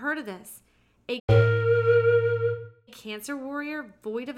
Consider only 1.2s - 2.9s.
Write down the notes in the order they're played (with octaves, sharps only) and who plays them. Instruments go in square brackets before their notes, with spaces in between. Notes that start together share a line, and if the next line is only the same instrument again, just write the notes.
[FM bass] A2 [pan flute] A#4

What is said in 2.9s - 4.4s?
cancer warrior void of